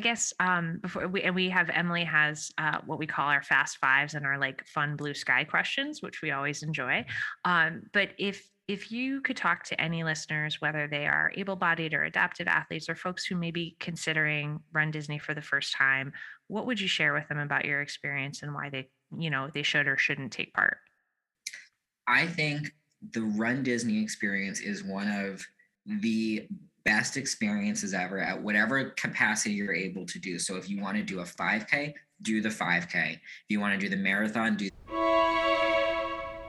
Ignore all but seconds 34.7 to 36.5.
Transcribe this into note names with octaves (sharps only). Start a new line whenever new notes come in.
E4 C#5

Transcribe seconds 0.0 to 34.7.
guess um, before we and we have Emily has uh, what we call our fast fives and our like fun blue sky questions, which we always enjoy. Um, but if if you could talk to any listeners, whether they are able bodied or adaptive athletes or folks who may be considering Run Disney for the first time, what would you share with them about your experience and why they, you know, they should or shouldn't take part? I think the Run Disney experience is one of the best experiences ever at whatever capacity you're able to do. So if you want to do a 5K, do the 5K. If you want to do the marathon, do